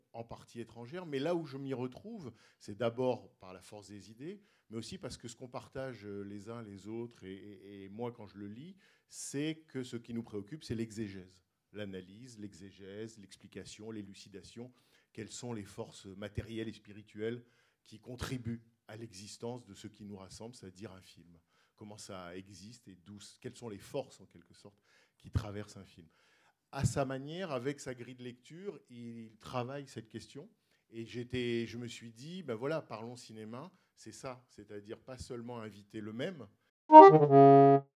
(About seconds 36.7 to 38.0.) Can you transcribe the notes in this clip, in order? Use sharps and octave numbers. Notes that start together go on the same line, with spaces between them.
D#4
G4
D#3
D3
C#3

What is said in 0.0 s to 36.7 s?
en partie étrangères. Mais là où je m'y retrouve, c'est d'abord par la force des idées, mais aussi parce que ce qu'on partage les uns les autres, et, et- et moi quand je le lis, c'est que ce qui nous préoccupe, c'est l'exégèse, l'analyse, l'exégèse, l'explication, l'élucidation. Quelles sont les forces matérielles et spirituelles qui contribuent à l'existence de ce qui nous rassemble, c'est-à-dire un film Comment ça existe et d'où, quelles sont les forces, en quelque sorte, qui traversent un film à sa manière, avec sa grille de lecture, il travaille cette question. Et j'étais, je me suis dit, ben voilà, parlons cinéma, c'est ça, c'est-à-dire pas seulement inviter le même,